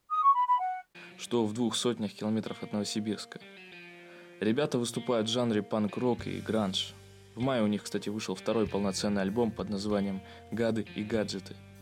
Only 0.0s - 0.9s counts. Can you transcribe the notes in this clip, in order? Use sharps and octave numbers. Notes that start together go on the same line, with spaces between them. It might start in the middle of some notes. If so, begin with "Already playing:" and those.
D#6
C#6
B5
B5
F#5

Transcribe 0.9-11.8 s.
что в двух сотнях километров от Новосибирска. Ребята выступают в жанре панк-рок и гранж. В мае у них, кстати, вышел второй полноценный альбом под названием «Гады и гаджеты».